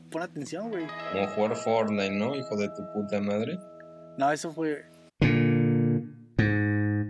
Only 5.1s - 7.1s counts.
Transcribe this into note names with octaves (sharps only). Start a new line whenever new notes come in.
A#2 D3
G#2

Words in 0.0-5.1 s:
pon atención, güey. Como jugar Fortnite, ¿no? Hijo de tu puta madre. No, eso fue